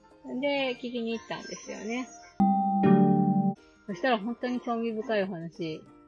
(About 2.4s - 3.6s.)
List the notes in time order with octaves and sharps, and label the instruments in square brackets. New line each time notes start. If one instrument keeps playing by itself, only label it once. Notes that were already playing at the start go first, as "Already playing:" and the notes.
Already playing: [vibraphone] G3 [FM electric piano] G#3 C4 E4
[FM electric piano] D3 F#3 A3 D4 G4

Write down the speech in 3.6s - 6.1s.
そしたら本当に興味深いお話